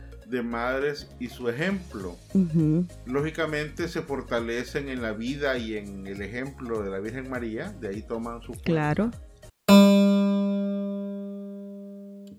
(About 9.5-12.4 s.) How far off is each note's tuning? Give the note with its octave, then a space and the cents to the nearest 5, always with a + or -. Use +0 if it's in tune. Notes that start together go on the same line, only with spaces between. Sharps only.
G3 +30